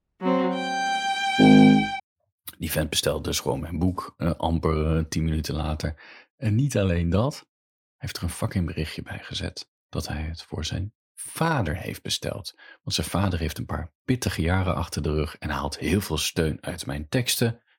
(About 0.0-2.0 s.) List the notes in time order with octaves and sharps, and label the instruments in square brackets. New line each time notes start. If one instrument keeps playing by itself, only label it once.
[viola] F#3 C4
G5
[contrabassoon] G#1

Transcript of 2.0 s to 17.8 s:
Die vent bestelt dus gewoon mijn boek, uh, amper uh, tien minuten later. En niet alleen dat, hij heeft er een fucking berichtje bij gezet dat hij het voor zijn vader heeft besteld. Want zijn vader heeft een paar pittige jaren achter de rug en haalt heel veel steun uit mijn teksten.